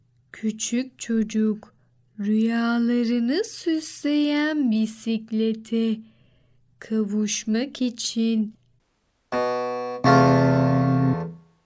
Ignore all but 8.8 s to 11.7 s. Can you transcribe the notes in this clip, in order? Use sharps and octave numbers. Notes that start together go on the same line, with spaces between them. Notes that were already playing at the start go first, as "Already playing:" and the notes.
B2
E2 C3 A3 F4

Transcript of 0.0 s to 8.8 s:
Küçük çocuk rüyalarını süsleyen bisiklete kavuşmak için